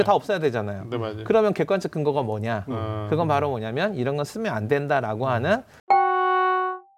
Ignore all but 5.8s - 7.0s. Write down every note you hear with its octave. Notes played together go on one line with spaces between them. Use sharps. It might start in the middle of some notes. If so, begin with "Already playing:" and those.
F#4 G5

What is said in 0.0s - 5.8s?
다 없어야 되잖아요. 네, 맞아요. 그러면 객관적 근거가 뭐냐? 음. 그건 바로 뭐냐면 이런 건 쓰면 안 된다라고 하는